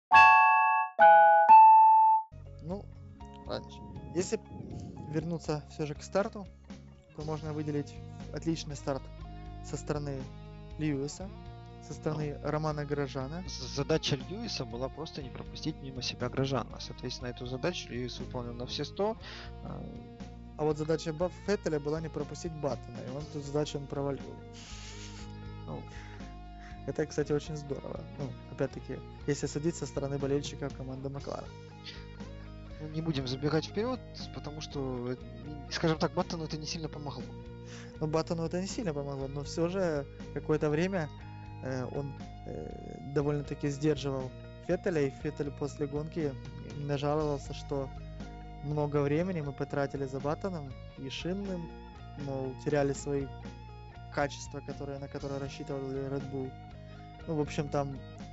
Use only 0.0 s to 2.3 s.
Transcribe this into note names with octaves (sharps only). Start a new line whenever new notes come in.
F#5 A5 C#6 G#6 E7
E5 G#5 F#6
A5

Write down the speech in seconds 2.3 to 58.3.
Ну, раньше. Если вернуться все же к старту, то можно выделить отличный старт со стороны Льюиса, со стороны Романа Грожана. З- Задача Льюиса была просто не пропустить мимо себя Грожана. Соответственно, эту задачу Льюис выполнил на все 100. А, А вот задача Феттеля была не пропустить Баттона, и он эту задачу он провалил. Ну, это, кстати, очень здорово. Ну, опять-таки, если судить со стороны болельщиков команды Маклара. ну, не будем забегать вперед, потому что, э, скажем так, Баттону это не сильно помогло. Но Баттону это не сильно помогло, но все же какое-то время он э, довольно-таки сдерживал Феттеля, и Феттель после гонки именно жаловался, что много времени мы потратили за Баттоном и Шинным, мол, теряли свои качества, которые, на которые рассчитывали Red Bull. Ну, в общем, там